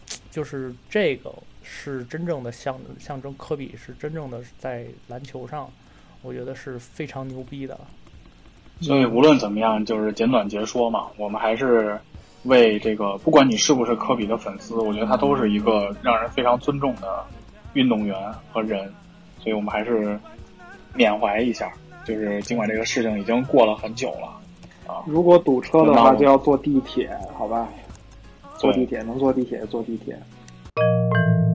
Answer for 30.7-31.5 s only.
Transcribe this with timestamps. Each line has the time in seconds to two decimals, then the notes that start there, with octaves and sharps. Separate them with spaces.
30.77 A#2 F3 D#5
31.11 A2 E3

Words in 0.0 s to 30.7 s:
就是这个是真正的象象征科比是真正的在篮球上，我觉得是非常牛逼的。所以无论怎么样，就是简短截说嘛，我们还是为这个，不管你是不是科比的粉丝，我觉得他都是一个让人非常尊重的运动员和人，所以我们还是缅怀一下。就是尽管这个事情已经过了很久了啊，如果堵车的话，就要坐地铁，好吧？坐地铁能坐地铁，坐地铁，